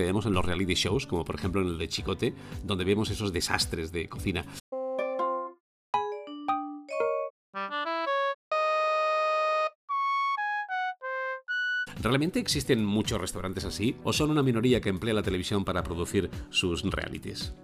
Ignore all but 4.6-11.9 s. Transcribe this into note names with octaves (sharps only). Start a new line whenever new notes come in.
C4
D5
F4
G#4 G#5 B5
D5
D4
G5 D#6
C#5 D#5 C#6
A#4
G3
D4
E4
C#5
D#5
C#6
G#5
F#5
C5
F#6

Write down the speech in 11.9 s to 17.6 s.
¿Realmente existen muchos restaurantes así o son una minoría que emplea la televisión para producir sus realities?